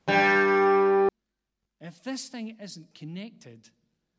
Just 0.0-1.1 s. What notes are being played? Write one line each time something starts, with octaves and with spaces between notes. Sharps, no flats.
G2 G3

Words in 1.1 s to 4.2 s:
if this thing isn't connected